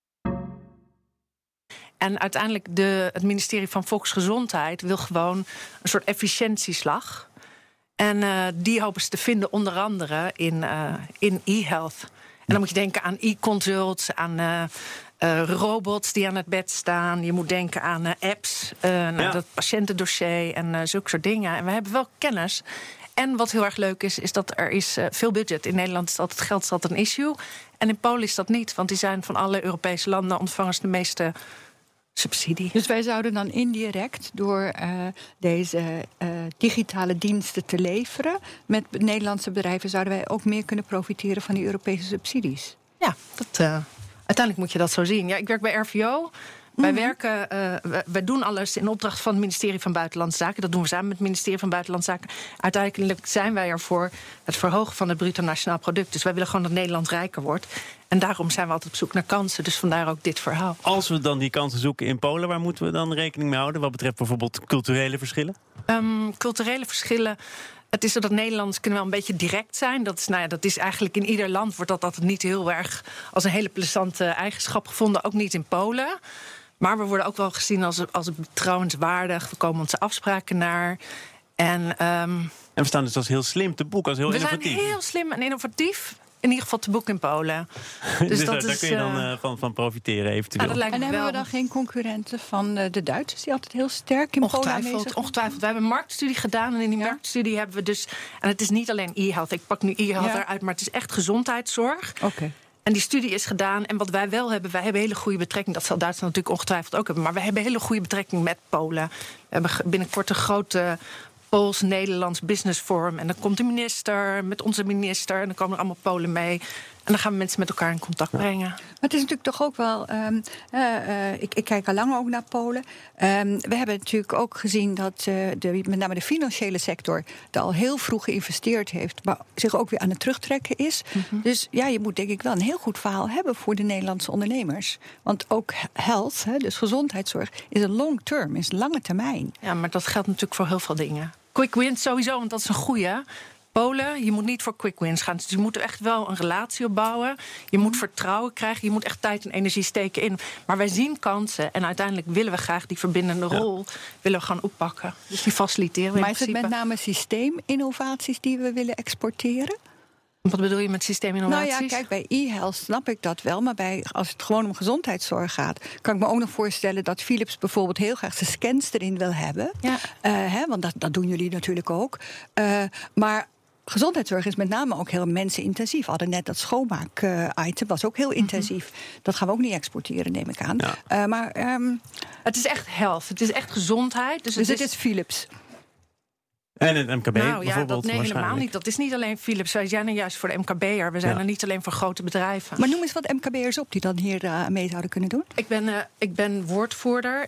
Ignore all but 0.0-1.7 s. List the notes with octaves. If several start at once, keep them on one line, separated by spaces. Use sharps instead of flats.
C#2 F#2 A#2 F#3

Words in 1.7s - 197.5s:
En uiteindelijk de, het ministerie van Volksgezondheid wil gewoon een soort efficiëntieslag. En eh, die hopen ze te vinden, onder andere in, eh, in e-health. En dan moet je denken aan e-consults, aan eh, robots die aan het bed staan. Je moet denken aan apps, eh, nou, Ja. dat patiëntendossier en zulke soort dingen. En we hebben wel kennis. En wat heel erg leuk is, is dat er is veel budget. In Nederland is altijd geld is altijd een issue. En in Polen is dat niet, want die zijn van alle Europese landen ontvangen ze de meeste subsidie. Dus wij zouden dan indirect door eh, deze eh, digitale diensten te leveren met Nederlandse bedrijven, zouden wij ook meer kunnen profiteren van die Europese subsidies. Ja, dat, eh, uiteindelijk moet je dat zo zien. Ja, ik werk bij RVO. Wij Mhm. werken, eh, wij, doen alles in opdracht van het ministerie van Buitenlandse Zaken. Dat doen we samen met het ministerie van Buitenlandse Zaken. Uiteindelijk zijn wij er voor het verhogen van het bruto nationaal product. Dus wij willen gewoon dat Nederland rijker wordt. En daarom zijn we altijd op zoek naar kansen. Dus vandaar ook dit verhaal. Als we dan die kansen zoeken in Polen, waar moeten we dan rekening mee houden? Wat betreft bijvoorbeeld culturele verschillen? Ehm, culturele verschillen. Het is zo dat Nederlanders kunnen wel een beetje direct zijn. Dat is, nou ja, dat is eigenlijk in ieder land wordt dat altijd niet heel erg als een hele plezante eigenschap gevonden. Ook niet in Polen. Maar we worden ook wel gezien als, als betrouwenswaardig. We komen onze afspraken naar. En ehm, En we staan dus als heel slim te boek, als heel we zijn innovatief. heel slim en innovatief. In ieder geval te boek in Polen. Dus, Dus daar, dat daar is, kun je dan eh, eh, van, van profiteren eventueel. Ja, dat lijkt En hebben wel. we dan geen concurrenten van eh, de Duitsers, die altijd heel sterk in Polen aanwezig Ongetwijfeld, zijn? ongetwijfeld. We hebben een marktstudie gedaan en in die Ja. marktstudie hebben we dus... En het is niet alleen e-health, ik pak nu e-health Ja. eruit... maar het is echt gezondheidszorg. Oké. En die studie is gedaan. En wat wij wel hebben, wij hebben hele goede betrekking. Dat zal Duitsland natuurlijk ongetwijfeld ook hebben. Maar wij hebben hele goede betrekking met Polen. We hebben binnenkort een grote Pools-Nederlands business forum. En dan komt de minister met onze minister. En dan komen er allemaal Polen mee. En dan gaan we mensen met elkaar in contact brengen. Maar het is natuurlijk toch ook wel. ehm, eh, eh, ik, ik kijk al lang ook naar Polen. Ehm, we hebben natuurlijk ook gezien dat eh, de, met name de financiële sector er al heel vroeg geïnvesteerd heeft, maar zich ook weer aan het terugtrekken is. Dus ja, je moet denk ik wel een heel goed verhaal hebben voor de Nederlandse ondernemers. Want ook health, hè, dus gezondheidszorg, is een long term, is lange termijn. Ja, maar dat geldt natuurlijk voor heel veel dingen. Quick wins sowieso, want dat is een goeie. Polen, je moet niet voor quick wins gaan. Dus je moet echt wel een relatie opbouwen. Je moet vertrouwen krijgen. Je moet echt tijd en energie steken in. Maar wij zien kansen. En uiteindelijk willen we graag die verbindende rol willen we gaan oppakken. Dus die faciliteren we Maar in is het met name systeeminnovaties die we willen exporteren? Wat bedoel je met Nou systeeminnovaties? ja, kijk, bij e-health snap ik dat wel. Maar bij, als het gewoon om gezondheidszorg gaat, kan ik me ook nog voorstellen dat Philips bijvoorbeeld heel graag zijn scans erin wil hebben. Ja. Eh, hè, want dat, dat doen jullie natuurlijk ook. Eh, maar. Gezondheidszorg is met name ook heel mensenintensief. We hadden net dat schoonmaak-item, was ook heel intensief. Dat gaan we ook niet exporteren, neem ik aan. Ja. Eh, maar, ehm, Het is echt health. Het is echt gezondheid. Dus, dus het het is Philips. En het MKB nou ja, bijvoorbeeld dat, nee, helemaal niet. Dat is niet alleen Philips. Wij zijn er juist voor de MKB'er. We zijn Ja. er niet alleen voor grote bedrijven. Maar noem eens wat MKB'ers op die dan hier eh, mee zouden kunnen doen. Ik ben, eh, ik ben woordvoerder.